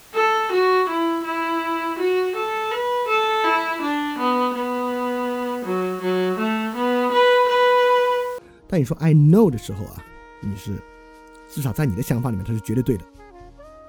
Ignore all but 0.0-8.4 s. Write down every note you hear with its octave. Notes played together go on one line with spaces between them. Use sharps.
A4
F#4
E4
E4
F#4
A4
B4
A4
E4
D4
B3
B3
F#3
F#3
A3
B3
B4
B4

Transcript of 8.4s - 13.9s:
但你说 I know 的时候啊，你是至少在你的想法里面，它是绝对对的。